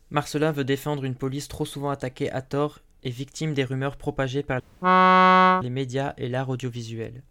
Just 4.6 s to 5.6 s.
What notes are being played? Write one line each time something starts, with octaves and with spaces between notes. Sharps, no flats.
F#3